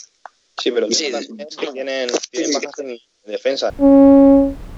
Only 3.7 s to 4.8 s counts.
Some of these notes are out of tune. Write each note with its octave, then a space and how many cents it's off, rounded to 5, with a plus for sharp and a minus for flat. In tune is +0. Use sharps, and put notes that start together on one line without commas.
C#4 -10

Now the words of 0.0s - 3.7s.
Sí, pero también es que tienen, tienen bajas en defensa.